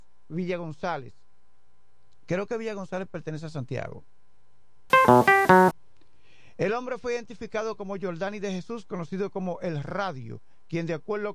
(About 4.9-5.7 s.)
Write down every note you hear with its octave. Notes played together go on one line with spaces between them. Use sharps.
C5
B2
G4
F#3